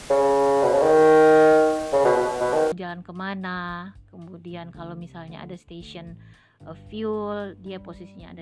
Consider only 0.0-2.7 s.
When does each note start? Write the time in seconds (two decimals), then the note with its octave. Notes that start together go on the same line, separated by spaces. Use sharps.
0.10 C#3
0.63 B2
0.73 C#3
0.82 D#3
1.93 C#3
2.05 B2
2.17 B2
2.40 B2
2.53 D#3